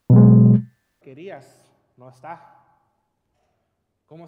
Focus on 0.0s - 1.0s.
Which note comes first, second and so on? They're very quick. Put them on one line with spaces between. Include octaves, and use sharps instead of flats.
B2 F#3 G#3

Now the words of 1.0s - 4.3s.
querías no está. ¿Cómo